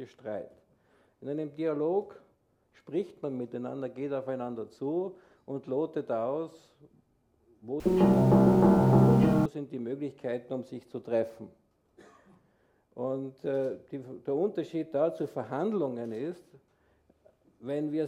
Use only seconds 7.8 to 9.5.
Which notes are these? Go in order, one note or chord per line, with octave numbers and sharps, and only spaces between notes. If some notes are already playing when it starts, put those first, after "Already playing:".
F#3
C2
C3
C2
F#3
C2
C3
C2
A#3
D#3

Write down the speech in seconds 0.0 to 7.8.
ist Streit. In einem Dialog spricht man miteinander, geht aufeinander zu und lotet aus, wo